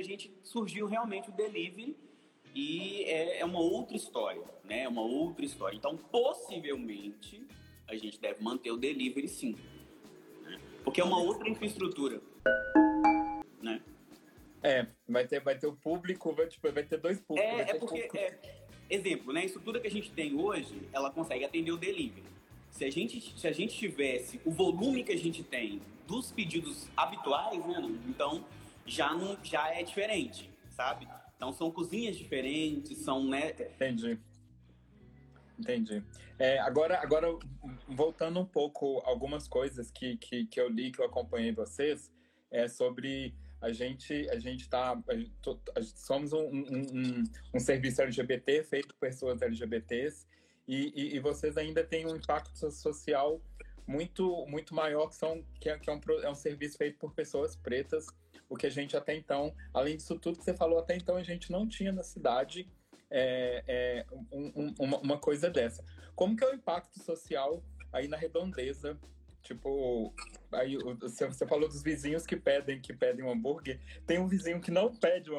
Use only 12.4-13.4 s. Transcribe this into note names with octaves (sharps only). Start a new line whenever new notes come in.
C5
D#4
G#5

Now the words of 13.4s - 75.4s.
né? É, vai ter, vai ter o público, vai, tipo, vai ter dois públicos. É, é porque, público- é, exemplo, né? A estrutura que a gente tem hoje, ela consegue atender o delivery. Se a gente, se a gente tivesse o volume que a gente tem dos pedidos habituais, né? Então já não, já é diferente, sabe? Então são cozinhas diferentes, são, né? Entendi. Entendi. É, agora, agora, voltando um pouco, algumas coisas que, que, que eu li, que eu acompanhei vocês, é sobre a gente, a gente tá, a gente, somos um, um, um, um serviço LGBT feito por pessoas LGBTs e, e, e vocês ainda têm um impacto so- social muito, muito maior, que, são, que, é, que é, um, é um serviço feito por pessoas pretas, o que a gente até então, além disso tudo que você falou, até então a gente não tinha na cidade é, é, um- um- uma, uma coisa dessa. Como que é o impacto social aí na redondeza? Tipo, aí você, você falou dos vizinhos que pedem que pedem um hambúrguer. Tem um vizinho que não pede um